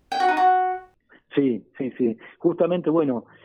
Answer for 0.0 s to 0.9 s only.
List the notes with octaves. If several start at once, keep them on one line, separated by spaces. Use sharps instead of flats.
G5
F#4
D#4
F#4